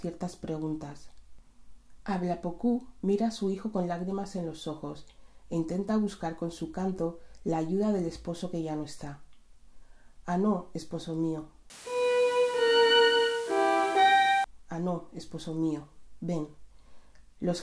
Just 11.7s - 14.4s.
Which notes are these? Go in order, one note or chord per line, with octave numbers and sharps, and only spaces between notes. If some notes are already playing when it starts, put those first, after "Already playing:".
B4
A#4 F#6
E4 G4
G5 A#6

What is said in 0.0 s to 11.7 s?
ciertas preguntas. Ablapocú mira a su hijo con lágrimas en los ojos e intenta buscar con su canto la ayuda del esposo que ya no está. Ah, no, esposo mío.